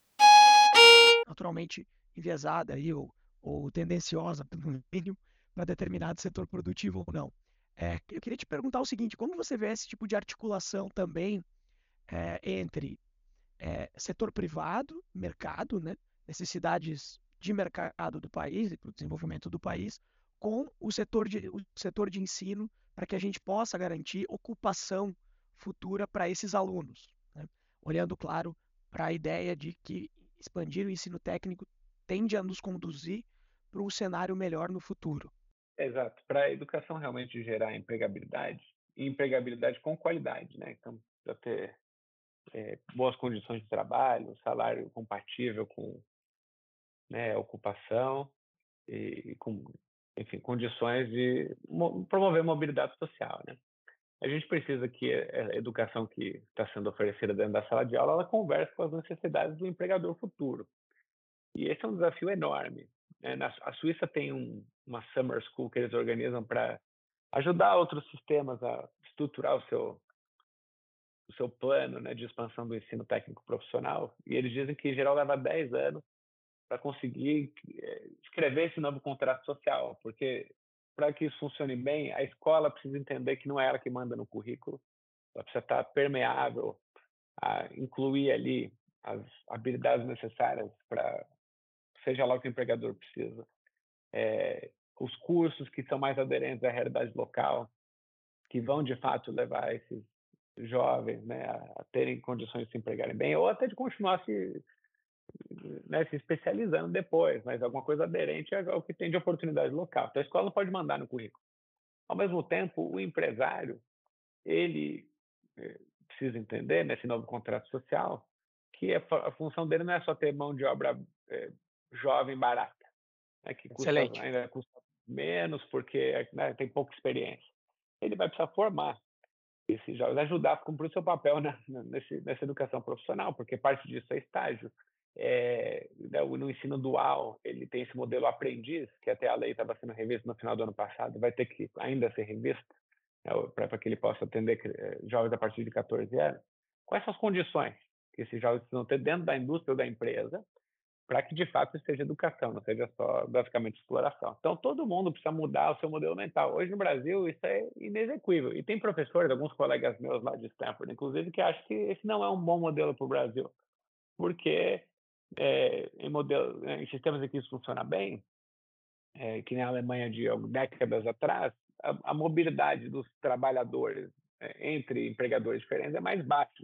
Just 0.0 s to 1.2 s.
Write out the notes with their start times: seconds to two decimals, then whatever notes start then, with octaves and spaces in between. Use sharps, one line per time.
0.21 G#5
0.75 A#4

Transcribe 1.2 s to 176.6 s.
naturalmente enviesada aí, ou, ou tendenciosa, pelo mínimo, para determinado setor produtivo ou não. É, eu queria te perguntar o seguinte: como você vê esse tipo de articulação também é, entre é, setor privado, mercado, né, necessidades de mercado do país e para o desenvolvimento do país, com o setor de, o setor de ensino, para que a gente possa garantir ocupação futura para esses alunos? Olhando, claro, para a ideia de que expandir o ensino técnico tende a nos conduzir para um cenário melhor no futuro. Exato. Para a educação realmente gerar empregabilidade, e empregabilidade com qualidade, né? Então, precisa ter é, boas condições de trabalho, salário compatível com né, ocupação e, com, enfim, condições de mo promover mobilidade social, né? A gente precisa que a educação que está sendo oferecida dentro da sala de aula ela converse com as necessidades do empregador futuro. E esse é um desafio enorme. Né? a Suíça tem um, uma summer school que eles organizam para ajudar outros sistemas a estruturar o seu o seu plano né, de expansão do ensino técnico profissional. E eles dizem que, em geral, leva 10 anos para conseguir eh, escrever esse novo contrato social, porque para que isso funcione bem, a escola precisa entender que não é ela que manda no currículo, ela precisa estar permeável a incluir ali as habilidades necessárias para seja lá o que o empregador precisa. É, os cursos que são mais aderentes à realidade local, que vão de fato levar esses jovens né, a terem condições de se empregarem bem, ou até de continuar se né, se especializando depois, mas alguma coisa aderente ao que tem de oportunidade local. Então, a escola pode mandar no currículo. Ao mesmo tempo, o empresário, ele eh, precisa entender, nesse novo contrato social, que a, função dele não é só ter mão de obra é, jovem barata, né, que custa, ainda custa menos porque né, tem pouca experiência. Ele vai precisar formar esses jovens, ajudar a cumprir o seu papel né, nesse, nessa educação profissional, porque parte disso é estágio. É, né, no ensino dual, ele tem esse modelo aprendiz, que até a lei estava sendo revista no final do ano passado, vai ter que ainda ser revista, né, para que ele possa atender eh, jovens a partir de 14 anos. Quais são as condições que esses jovens precisam ter dentro da indústria ou da empresa para que de fato seja educação, não seja só basicamente exploração. Então todo mundo precisa mudar o seu modelo mental. Hoje no Brasil isso é inexequível. E tem professores, alguns colegas meus lá de Stanford, inclusive, que acham que esse não é um bom modelo para o Brasil, porque é, em, modelo, né, em sistemas em que isso funciona bem, é, que na Alemanha de décadas atrás, a, a mobilidade dos trabalhadores é, entre empregadores diferentes é mais baixa,